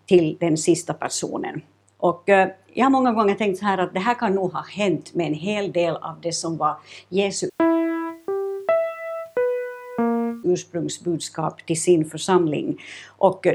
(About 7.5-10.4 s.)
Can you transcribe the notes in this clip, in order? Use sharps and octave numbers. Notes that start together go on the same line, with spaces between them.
E4
G4
E5
B4
A#3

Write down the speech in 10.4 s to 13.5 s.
ursprungsbudskap till sin församling och